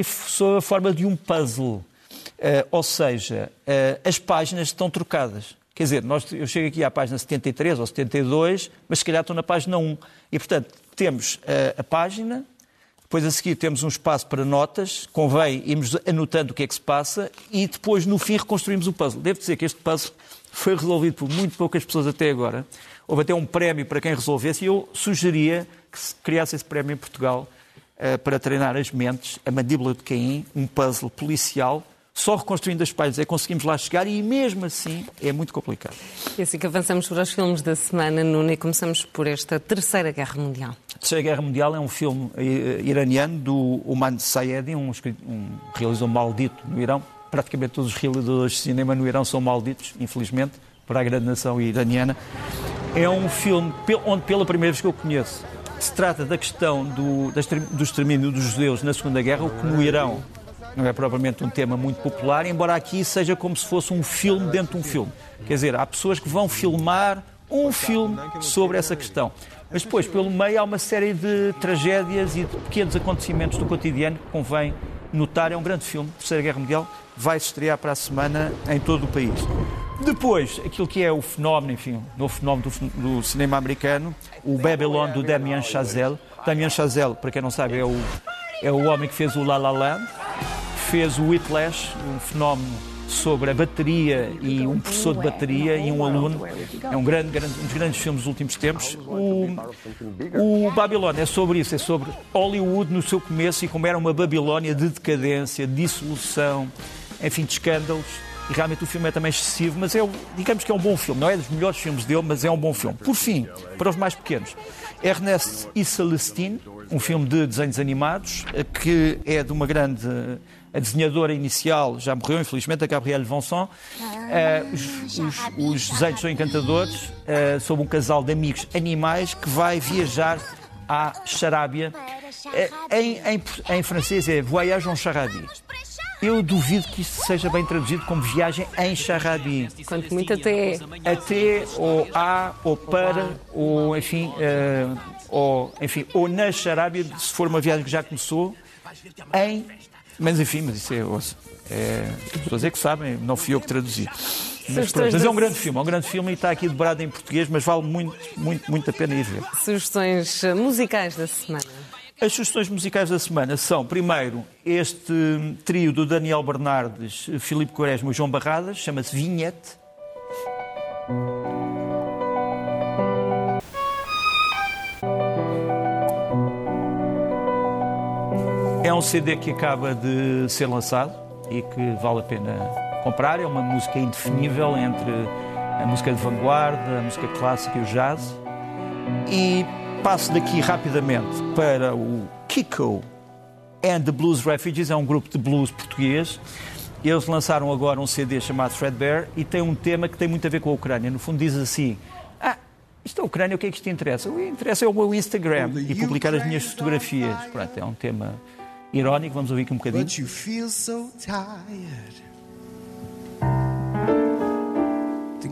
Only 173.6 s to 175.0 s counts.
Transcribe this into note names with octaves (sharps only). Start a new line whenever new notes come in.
C#5
D#6
G5